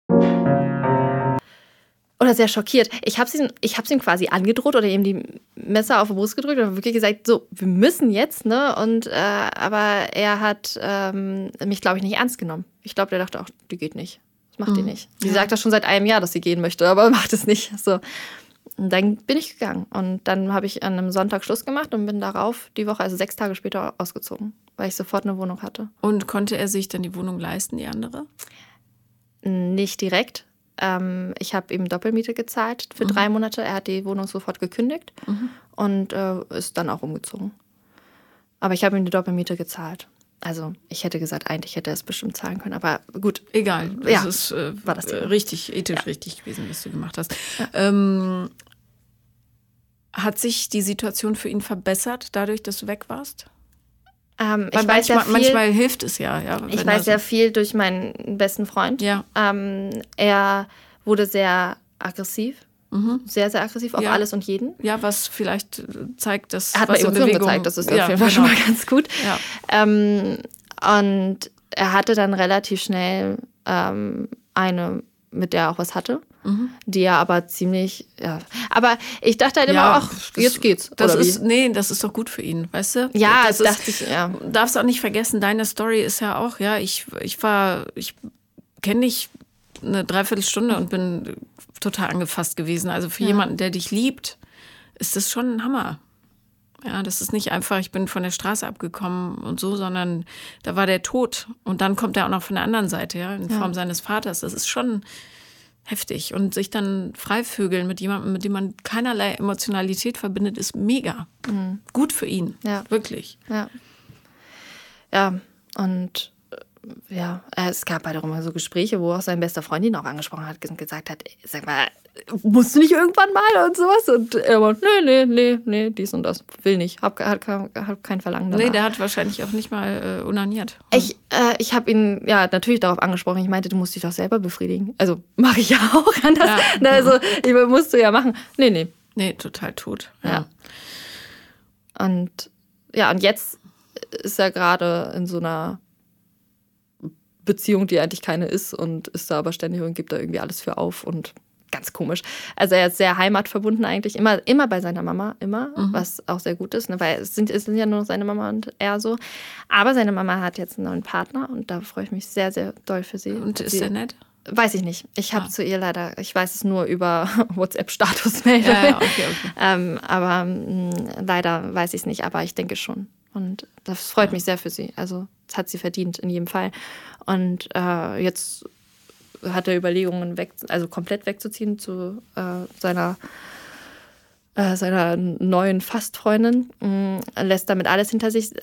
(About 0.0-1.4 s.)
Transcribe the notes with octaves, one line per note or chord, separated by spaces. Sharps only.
F3 A#3 C#4 F#4
C#3
C3
C3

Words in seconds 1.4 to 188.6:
oder sehr schockiert. Ich habe ihm, ich ihm quasi angedroht oder ihm die Messer auf die Brust gedrückt und wirklich gesagt, so, wir müssen jetzt, ne? Und äh, aber er hat ähm, mich, glaube ich, nicht ernst genommen. Ich glaube, der dachte auch, die geht nicht. Das macht mhm. die nicht. Sie ja. sagt das schon seit einem Jahr, dass sie gehen möchte, aber macht es nicht. So. Und dann bin ich gegangen. Und dann habe ich an einem Sonntag Schluss gemacht und bin darauf die Woche, also sechs Tage später, ausgezogen, weil ich sofort eine Wohnung hatte. Und konnte er sich dann die Wohnung leisten, die andere? Nicht direkt. Ähm, ich habe ihm Doppelmiete gezahlt für mhm. drei Monate. Er hat die Wohnung sofort gekündigt mhm. und äh, ist dann auch umgezogen. Aber ich habe ihm die Doppelmiete gezahlt. Also ich hätte gesagt, eigentlich hätte er es bestimmt zahlen können, aber gut. Egal, das ja, ist äh, war das richtig, ethisch ja. richtig gewesen, was du gemacht hast. Ja. Ähm, hat sich die Situation für ihn verbessert, dadurch, dass du weg warst? Ähm, ich weiß manchmal, viel, manchmal hilft es ja. ja ich weiß sehr viel durch meinen besten Freund. Ja. Ähm, er wurde sehr aggressiv. Mhm. Sehr, sehr aggressiv auf ja. alles und jeden. Ja, was vielleicht zeigt, dass. Er hat mir Emotionen gezeigt, das ist ja, auf jeden Fall genau. schon mal ganz gut. Ja. Ähm, und er hatte dann relativ schnell ähm, eine, mit der er auch was hatte mhm. die ja aber ziemlich, ja. Aber ich dachte halt immer, ja, das, jetzt geht's. Das ist, wie? nee, das ist doch gut für ihn, weißt du? Ja, das dachte ist, ich, ja. Darfst auch nicht vergessen, deine Story ist ja auch, ja, ich, ich war, ich kenne dich eine Dreiviertelstunde und bin total angefasst gewesen. Also für ja. jemanden, der dich liebt, ist das schon ein Hammer. Ja, das ist nicht einfach, ich bin von der Straße abgekommen und so, sondern da war der Tod. Und dann kommt er auch noch von der anderen Seite, ja, in Form ja. seines Vaters. Das ist schon, heftig. Und sich dann freivögeln mit jemandem, mit dem man keinerlei Emotionalität verbindet, ist mega. Mhm. Gut für ihn. Ja. Wirklich. Ja. Ja, und ja, es gab halt auch immer so Gespräche, wo auch sein bester Freundin auch angesprochen hat und gesagt hat, sag mal, musst du nicht irgendwann mal und sowas? Und er war, nee, nee, nee, nee, dies und das, will nicht, hab, hat, hat kein Verlangen danach. Nee, der hat wahrscheinlich auch nicht mal äh, unaniert. Ich, äh, ich habe ihn ja natürlich darauf angesprochen. Ich meinte, du musst dich doch selber befriedigen. Also mache ich ja auch anders. Ja. Na, also ich, musst du ja machen. Nee, nee. Nee, total tot. Ja. ja. Und ja, und jetzt ist er gerade in so einer Beziehung, die eigentlich keine ist und ist da aber ständig und gibt da irgendwie alles für auf und ganz komisch. Also er ist sehr heimatverbunden eigentlich, immer, immer bei seiner Mama, immer, mhm. was auch sehr gut ist, ne? weil es sind, es sind ja nur seine Mama und er so. Aber seine Mama hat jetzt einen neuen Partner und da freue ich mich sehr, sehr doll für sie. Und ist sie, der nett? Weiß ich nicht. Ich habe ah. zu ihr leider, ich weiß es nur über WhatsApp-Statusmail. Ja, ja, okay, okay. ähm, aber mh, mm, leider weiß ich es nicht, aber ich denke schon. Und das freut ja. mich sehr für sie. Also, das hat sie verdient, in jedem Fall. Und äh, jetzt hat er Überlegungen, weg, also komplett wegzuziehen zu äh, seiner, äh, seiner neuen Fastfreundin. Mhm, lässt damit alles hinter sich.